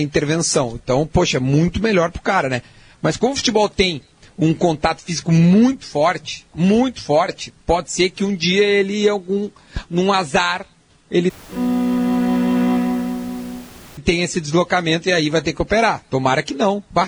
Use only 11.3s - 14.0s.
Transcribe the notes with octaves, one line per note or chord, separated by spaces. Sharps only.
F#3 B3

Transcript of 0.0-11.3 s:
intervenção. Então, poxa, é muito melhor pro cara, né? Mas como o futebol tem um contato físico muito forte, muito forte, pode ser que um dia ele, algum, num azar, ele